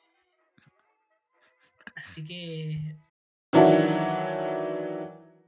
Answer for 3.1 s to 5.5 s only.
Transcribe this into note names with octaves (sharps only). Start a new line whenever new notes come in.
D#3 E3 F#3 D4 E4 F#4